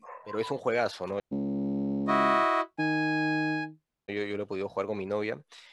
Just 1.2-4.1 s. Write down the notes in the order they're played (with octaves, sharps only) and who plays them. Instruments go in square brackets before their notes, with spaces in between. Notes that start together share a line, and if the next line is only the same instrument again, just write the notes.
[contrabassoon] C#2
[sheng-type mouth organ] E4 F#4 D#5
[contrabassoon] D#3 [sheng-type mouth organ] G#5